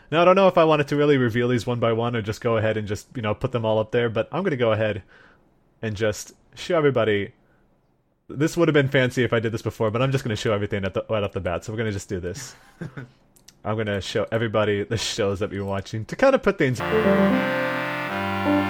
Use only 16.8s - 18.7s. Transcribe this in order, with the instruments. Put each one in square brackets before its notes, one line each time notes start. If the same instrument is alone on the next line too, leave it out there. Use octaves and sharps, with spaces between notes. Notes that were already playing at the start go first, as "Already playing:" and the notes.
Already playing: [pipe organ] F2 D3 F3
[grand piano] A3
G3
G3
[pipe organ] C3 F3 D4 [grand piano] C4
[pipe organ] G2 G3 F4
[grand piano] D4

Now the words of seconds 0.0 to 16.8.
Now, I don't know if I wanted to really reveal these one by one or just go ahead and just you know put them all up there, but I'm going to go ahead and just show everybody this would have been fancy if I did this before, but I'm just going to show everything at the, right off the bat. So we're going to just do this. I'm going to show everybody the shows that we're watching to kind of put things